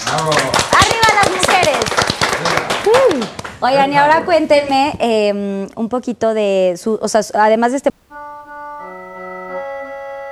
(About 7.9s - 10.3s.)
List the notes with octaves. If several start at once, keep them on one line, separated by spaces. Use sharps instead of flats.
D4
D4
F#3 E5
F#3
C#4
C#4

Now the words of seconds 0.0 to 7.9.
¡Arriba las mujeres! Oigan, y ahora cuéntenme eh, un poquito de su, o sea, su- además de este